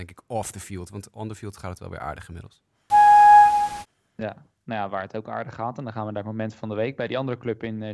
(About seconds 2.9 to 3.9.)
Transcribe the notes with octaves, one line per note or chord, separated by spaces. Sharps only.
G#5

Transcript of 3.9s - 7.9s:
Ja, nou ja, waar het ook aardig gaat. En dan gaan we naar het moment van de week bij die andere club in